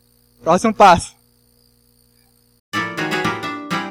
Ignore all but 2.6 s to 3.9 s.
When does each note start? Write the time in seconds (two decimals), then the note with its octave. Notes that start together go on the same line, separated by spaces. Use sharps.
2.73 F3 A#3 E4 A4 D5
2.97 D#3 G#3 F4 F#4 G#4 C#5
3.11 F#4 G#4 B4 C#5 E5
3.24 A#3 E4 F4 G4 B4
3.43 D4 E5
3.71 G3 C4 E4 G#4 F#5 G5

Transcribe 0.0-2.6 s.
Próximo passo.